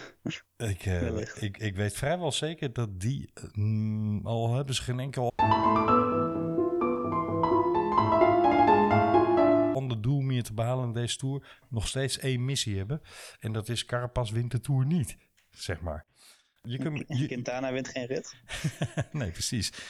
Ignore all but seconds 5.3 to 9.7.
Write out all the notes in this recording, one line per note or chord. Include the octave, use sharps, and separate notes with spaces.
A2 A5
B5
A3 C6
D6
B3 E6
E3
E3
F4
B3 D6
E3
C6
E3
B5
F4
G#3 A5
C6
A2 B5
E5
F4 F5
D4 G#5
F5
G#5
G#3 A5
A2 F5
F4 G#5
D4 E5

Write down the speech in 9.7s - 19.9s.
ander doel meer te behalen in deze Tour, nog steeds één missie hebben. En dat is Carapaz wint de Tour niet, zeg maar. Je kunt, je, Quintana wint geen rit. nee, precies.